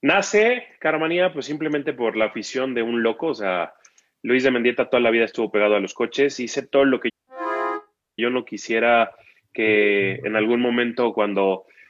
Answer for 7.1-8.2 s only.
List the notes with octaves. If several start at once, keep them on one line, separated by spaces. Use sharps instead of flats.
C4 E4 F4 G#4